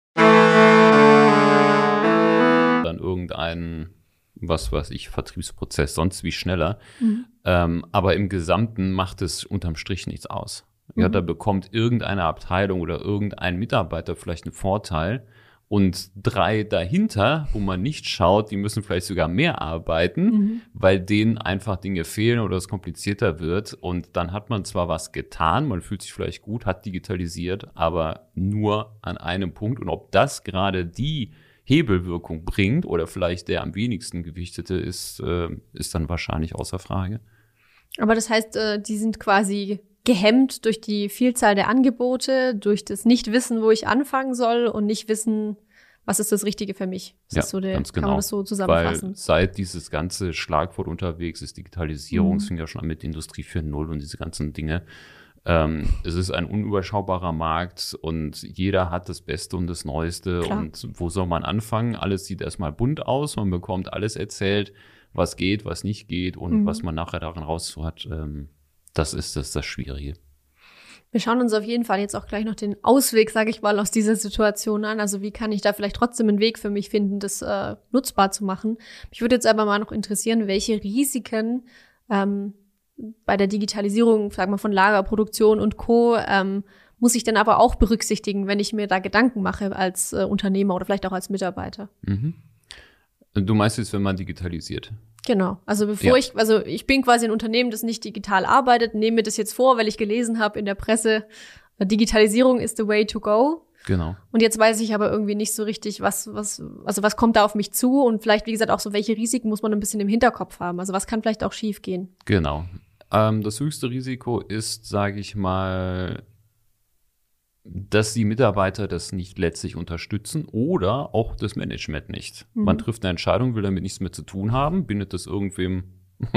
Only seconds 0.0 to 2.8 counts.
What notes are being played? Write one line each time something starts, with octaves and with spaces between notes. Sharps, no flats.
E3 A3
A3
D3
G#3
E3 A3
B3